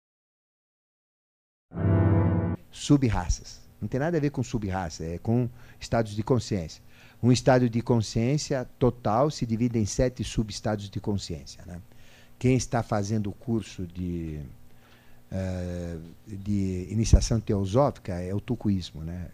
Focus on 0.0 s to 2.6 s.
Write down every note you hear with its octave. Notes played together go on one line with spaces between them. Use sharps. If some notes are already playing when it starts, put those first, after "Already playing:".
E2 G2 A#2 E3 F3